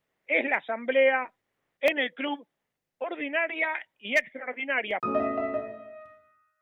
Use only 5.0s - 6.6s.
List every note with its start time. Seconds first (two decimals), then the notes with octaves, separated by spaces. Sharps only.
5.03 B2 A3 C#4 D#6
5.15 D#5
5.20 E5
5.37 E5
5.54 D#5